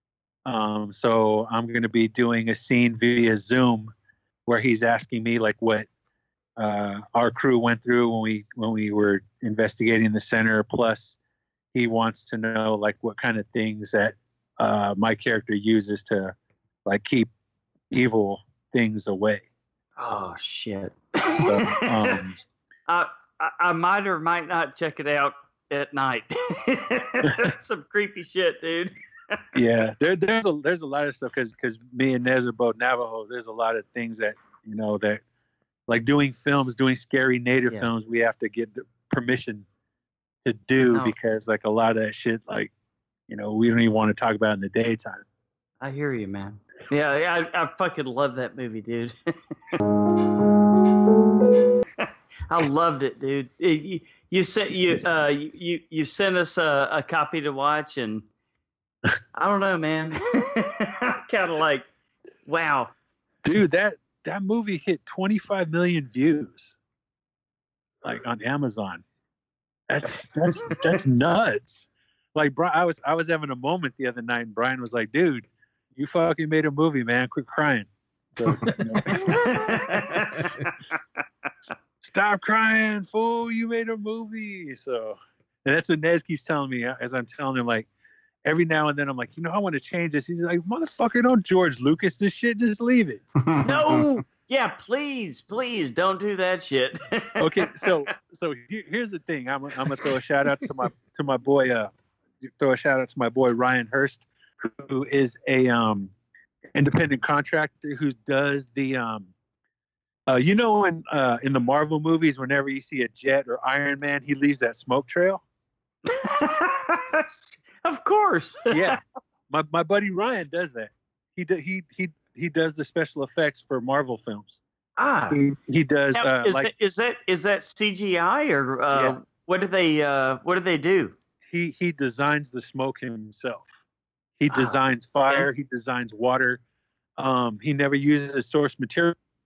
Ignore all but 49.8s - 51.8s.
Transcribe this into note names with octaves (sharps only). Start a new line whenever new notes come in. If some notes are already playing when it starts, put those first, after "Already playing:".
Already playing: G#2 G#3
F4
G#3
F#4
A3
B4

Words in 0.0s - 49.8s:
Um, so I'm going to be doing a scene via Zoom where he's asking me like what uh, our crew went through when we when we were investigating the center. Plus, he wants to know like what kind of things that uh, my character uses to like keep evil things away. Oh shit! So, um, I, I I might or might not check it out at night. Some creepy shit, dude. Yeah, there, there's a there's a lot of stuff because because me and Nez are both Navajo. There's a lot of things that you know that like doing films, doing scary native Yeah. films, we have to get the permission to do because like a lot of that shit, like you know, we don't even want to talk about in the daytime. I hear you, man. Yeah, yeah, I, I fucking love that movie, dude.